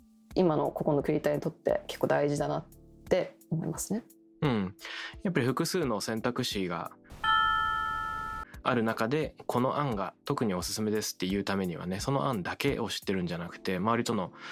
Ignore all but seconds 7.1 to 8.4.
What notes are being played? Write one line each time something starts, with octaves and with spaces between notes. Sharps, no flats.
A5 E6 F6 A6 G7